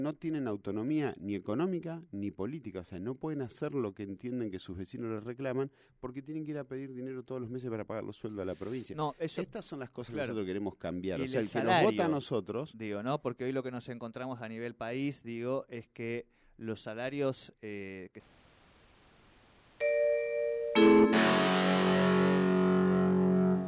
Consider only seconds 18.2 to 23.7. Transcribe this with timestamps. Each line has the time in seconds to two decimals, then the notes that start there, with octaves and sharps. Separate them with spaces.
19.80 A#4 D5
20.75 A3 C4 E4 G#4 A4
21.13 F#2 C#3